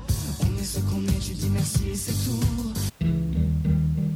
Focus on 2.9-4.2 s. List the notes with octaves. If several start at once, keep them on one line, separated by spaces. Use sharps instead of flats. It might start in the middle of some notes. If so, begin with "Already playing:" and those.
C#2 C#3 E3
D#2 D#3 G3
D#2 D#3 G3
D#3 G3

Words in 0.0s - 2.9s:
On est ce qu'on est, tu dis merci et c'est tout.